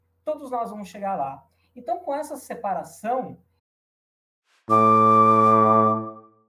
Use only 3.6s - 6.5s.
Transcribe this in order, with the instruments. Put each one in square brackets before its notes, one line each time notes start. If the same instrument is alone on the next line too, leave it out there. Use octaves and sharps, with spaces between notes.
[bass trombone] A2 [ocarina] D6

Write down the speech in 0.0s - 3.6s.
Todos nós vamos chegar lá. Então, com essa separação,